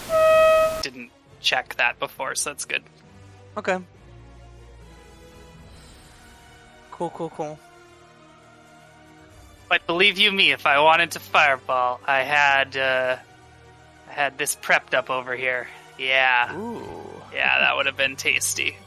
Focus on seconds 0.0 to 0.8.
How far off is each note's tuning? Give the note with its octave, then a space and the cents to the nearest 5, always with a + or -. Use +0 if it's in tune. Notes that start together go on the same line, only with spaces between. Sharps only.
D#5 +35